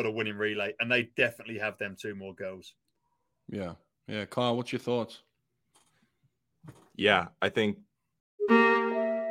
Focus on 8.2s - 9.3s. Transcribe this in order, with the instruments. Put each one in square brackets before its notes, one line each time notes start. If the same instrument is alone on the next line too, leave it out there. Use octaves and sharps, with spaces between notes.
[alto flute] G#4
[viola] A#3 [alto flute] G4
[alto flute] E5